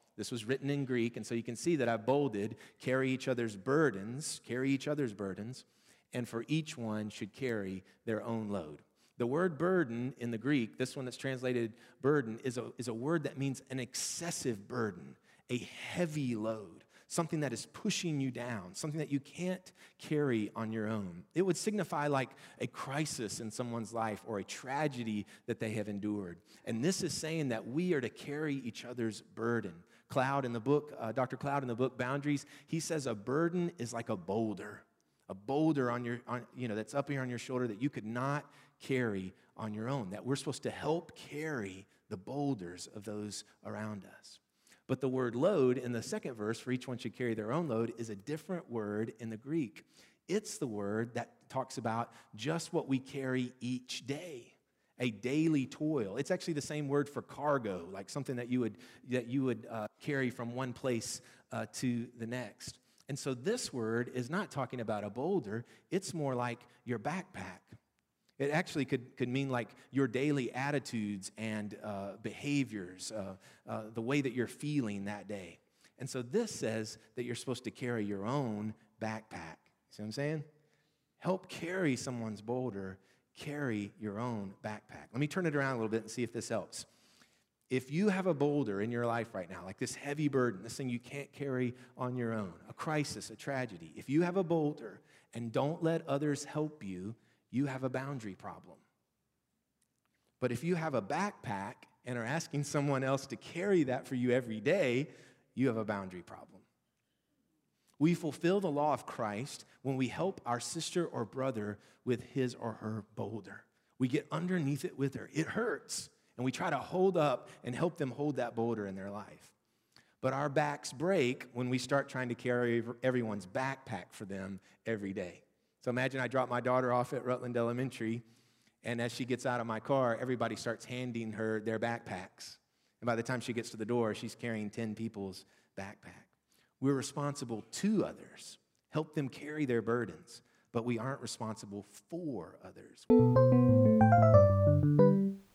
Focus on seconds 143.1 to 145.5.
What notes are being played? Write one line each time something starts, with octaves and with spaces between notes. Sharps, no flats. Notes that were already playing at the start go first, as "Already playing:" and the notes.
Already playing: B3 A4
B2
B2 C5
B3
A2
A3
A2 G5
F5
A2 E5
G2 D5
G2
D3
D3
G3 B4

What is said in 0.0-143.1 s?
This was written in Greek, and so you can see that I bolded carry each other's burdens, carry each other's burdens, and for each one should carry their own load. The word burden in the Greek, this one that's translated burden, is a, is a word that means an excessive burden, a heavy load something that is pushing you down, something that you can't carry on your own. It would signify like a crisis in someone's life or a tragedy that they have endured. And this is saying that we are to carry each other's burden. Cloud in the book, uh, Dr. Cloud in the book Boundaries, he says a burden is like a boulder. A boulder on your, on, you know, that's up here on your shoulder that you could not carry on your own. That we're supposed to help carry the boulders of those around us. But the word load in the second verse, for each one should carry their own load, is a different word in the Greek. It's the word that talks about just what we carry each day a daily toil. It's actually the same word for cargo, like something that you would, that you would uh, carry from one place uh, to the next. And so this word is not talking about a boulder, it's more like your backpack. It actually could, could mean like your daily attitudes and uh, behaviors, uh, uh, the way that you're feeling that day. And so this says that you're supposed to carry your own backpack. See what I'm saying? Help carry someone's boulder, carry your own backpack. Let me turn it around a little bit and see if this helps. If you have a boulder in your life right now, like this heavy burden, this thing you can't carry on your own, a crisis, a tragedy, if you have a boulder and don't let others help you, you have a boundary problem. But if you have a backpack and are asking someone else to carry that for you every day, you have a boundary problem. We fulfill the law of Christ when we help our sister or brother with his or her boulder. We get underneath it with her. It hurts. And we try to hold up and help them hold that boulder in their life. But our backs break when we start trying to carry everyone's backpack for them every day. So imagine I drop my daughter off at Rutland Elementary, and as she gets out of my car, everybody starts handing her their backpacks. And by the time she gets to the door, she's carrying 10 people's backpack. We're responsible to others, help them carry their burdens, but we aren't responsible for others.